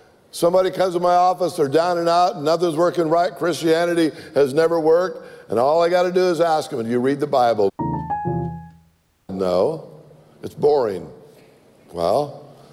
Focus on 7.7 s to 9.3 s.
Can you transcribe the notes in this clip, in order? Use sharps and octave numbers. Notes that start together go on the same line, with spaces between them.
E2 C#3 E3 A3 D4 A#5
A5
G#5
E2 C3 F3